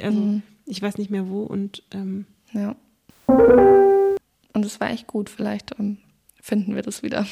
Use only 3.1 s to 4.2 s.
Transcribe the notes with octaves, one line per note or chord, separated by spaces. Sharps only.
C4
A#4
B3
G4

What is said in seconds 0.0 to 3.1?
Also mhm. Ich weiß nicht mehr wo und ähm ja.